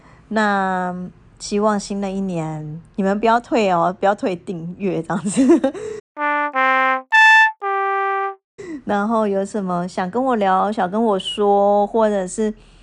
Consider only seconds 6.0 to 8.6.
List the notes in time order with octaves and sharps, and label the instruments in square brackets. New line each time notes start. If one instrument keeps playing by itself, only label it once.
[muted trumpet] D4
C4
A5
G4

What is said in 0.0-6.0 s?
那希望新的一年你们不要退哦，不要退订阅这样子。